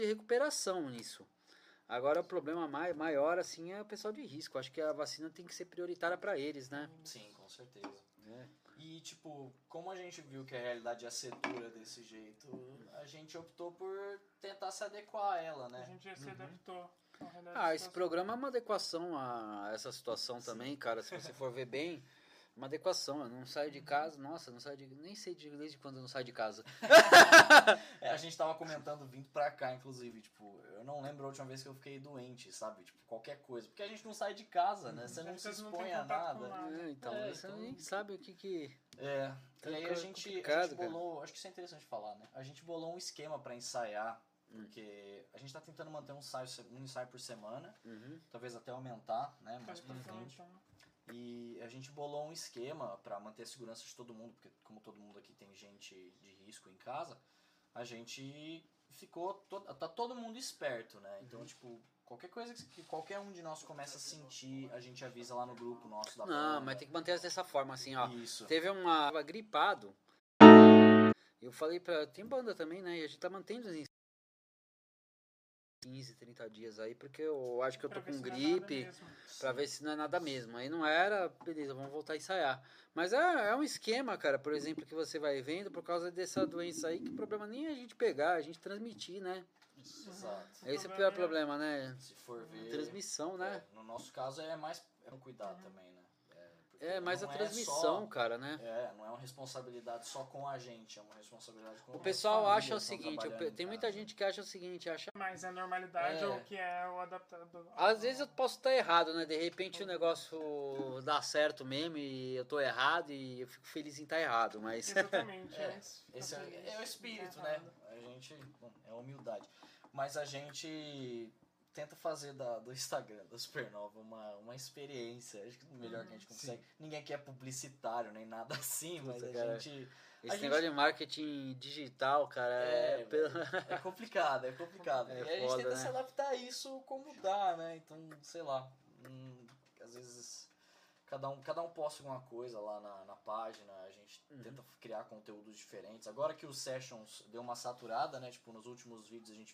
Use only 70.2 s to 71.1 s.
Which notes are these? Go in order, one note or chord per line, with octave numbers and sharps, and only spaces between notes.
A2 A3 D#4 F#4 A4 A#5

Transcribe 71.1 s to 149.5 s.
Eu falei pra. Tem banda também, né? E a gente tá mantendo 15, 30 dias aí, porque eu acho que eu tô com é gripe. mesmo. Pra ver se não é nada mesmo. Aí não era, beleza, vamos voltar a ensaiar. Mas é, é um esquema, cara, por exemplo, que você vai vendo por causa dessa doença aí, que o problema nem é a gente pegar, a gente transmitir, né? Exato. Esse é o pior problema, né? Se for ver. Transmissão, né? é, no nosso caso é mais é um cuidado também, né? É, É, mais a não transmissão, só- cara, né? É, não é uma responsabilidade só com a gente, é uma responsabilidade com O pessoal acha o seguinte, tem muita gente que acha o seguinte, acha. Mas a normalidade É. ou o que é o adaptado. Às vezes eu posso estar errado, né? De repente o negócio dá certo mesmo e eu tô errado e eu fico feliz em estar errado, mas. Exatamente. É, mas Esse tá é, feliz, é o tá espírito, né? A gente. Bom, é a humildade. Mas a gente tenta fazer da, do Instagram da Supernova uma, uma experiência. Acho que o melhor que a gente consegue. Ninguém aqui é publicitário nem nada assim, mas Puta, a cara. gente. Esse gente- negócio de marketing digital, cara, é. É, pelo- É complicado, é complicado. É e a gente foda, tenta né? se adaptar a isso como dá, né? Então, sei lá. hum, às vezes cada um, cada um posta alguma coisa lá na, na página, a gente Uhum. tenta criar conteúdos diferentes. Agora que o Sessions deu uma saturada, né? Tipo, nos últimos vídeos a gente